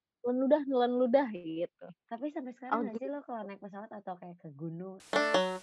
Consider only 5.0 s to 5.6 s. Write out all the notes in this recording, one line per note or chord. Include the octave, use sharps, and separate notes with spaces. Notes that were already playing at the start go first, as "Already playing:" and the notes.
A3 D4
F#3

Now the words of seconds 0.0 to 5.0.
nelan ludah nelan ludah gitu. tapi sampai Oh sekarang nggak gitu. sih lo kalau naik pesawat atau kayak ke gunung